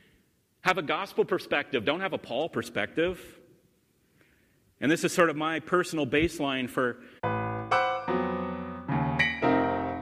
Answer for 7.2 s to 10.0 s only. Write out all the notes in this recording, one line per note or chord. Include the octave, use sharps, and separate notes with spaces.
A1 B4
C5 F#5 B5 D6 E6 F#6
F2 F#3 B3
D#2 C#3
A#6 B6 C#7 D7 F#7
F1 C4 D#4 A#4 E5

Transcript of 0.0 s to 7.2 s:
Have a gospel perspective. Don't have a Paul perspective. And this is sort of my personal baseline for